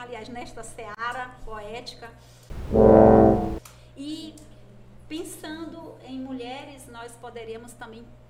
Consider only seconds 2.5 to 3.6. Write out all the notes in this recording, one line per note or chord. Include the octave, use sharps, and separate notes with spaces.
C2 A2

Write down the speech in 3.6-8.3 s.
E pensando em mulheres, nós poderíamos também